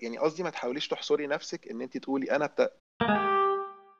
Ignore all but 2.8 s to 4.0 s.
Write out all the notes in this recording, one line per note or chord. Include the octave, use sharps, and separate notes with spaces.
A#3
G#3
G4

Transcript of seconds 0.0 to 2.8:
يعني قصدي ما تحاوليش تحصري نفسك إن انت تقولي أنا بت...